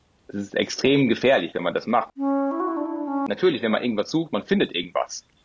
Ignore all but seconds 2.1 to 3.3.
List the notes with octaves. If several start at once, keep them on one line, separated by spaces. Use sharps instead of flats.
C#4
E4
F#4
E4
D4
E4
D4
C#4